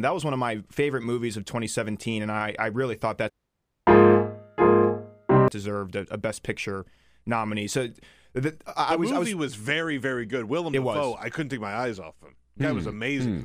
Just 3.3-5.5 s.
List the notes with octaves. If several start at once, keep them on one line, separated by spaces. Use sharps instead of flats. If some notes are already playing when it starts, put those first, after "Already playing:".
G#2 F3 A#3 F4 G#4
G#2 F3 A#3 F4 G#4
C3 G3 C4 D#4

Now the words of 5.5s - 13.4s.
deserved a, a Best Picture nominee. So th- I, the was I movie was was, very, very good. Willem Dafoe. I couldn't take my eyes off him. The guy was Hmm. amazing in Hmm.